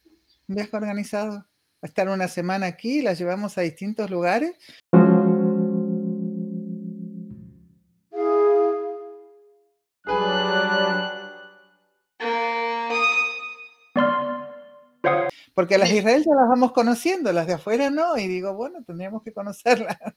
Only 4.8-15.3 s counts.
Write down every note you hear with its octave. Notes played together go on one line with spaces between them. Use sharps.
F3 G#3 C#4 F#4 C5
E4 G#4 F5
F#3 G3 D4 G#4 B4 G#5 F#6
A#3
D#6
B3 D5 C6 F6
F4 C5 C#5 F5 F#5 D#6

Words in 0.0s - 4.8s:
Un viaje organizado. A estar una semana aquí, las llevamos a distintos lugares,